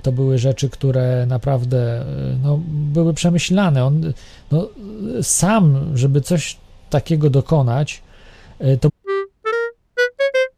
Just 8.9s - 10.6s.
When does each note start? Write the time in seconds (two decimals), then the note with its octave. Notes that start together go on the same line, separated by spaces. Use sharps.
9.07 G4
9.46 A4
9.52 A#4
9.98 B4
10.20 C#5
10.35 C5